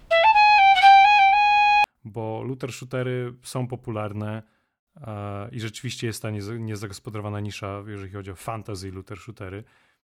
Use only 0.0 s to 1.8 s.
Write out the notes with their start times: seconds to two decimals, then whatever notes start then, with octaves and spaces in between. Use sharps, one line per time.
0.10 E5
0.23 A5
0.33 G#5
0.58 G5
0.74 F#5
0.81 G5
1.04 G#5
1.18 G5
1.32 G#5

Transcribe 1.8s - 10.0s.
bo looter shootery są popularne e, i rzeczywiście jest ta niezagospodarowana nisza, jeżeli chodzi o fantasy looter shootery.